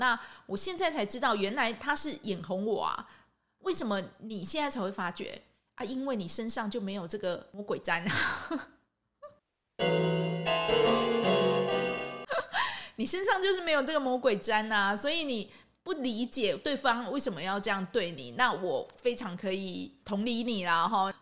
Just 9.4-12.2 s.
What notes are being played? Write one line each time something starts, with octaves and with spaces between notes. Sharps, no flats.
A1 F#3 B4 F5
D#4 F4 E5 F#5 G#5 A5
D3 A#3 D#4 E4 A4 B4
A#3 C4 F4 F#4 G#4 B4
C#2 F#3 F4 G#4 E5 C#6
B3 D#4 G4